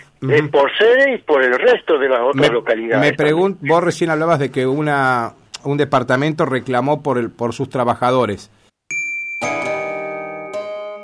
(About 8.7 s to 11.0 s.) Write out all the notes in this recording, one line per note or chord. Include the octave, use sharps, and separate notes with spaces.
D7
E2 D3 E3 G#5 D#6 C#7
G2 D#3
G#3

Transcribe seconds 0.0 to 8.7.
es, es por sede y por el resto de las otras me, localidades. me pregunto, vos recién hablabas de que una un departamento reclamó por el por sus trabajadores.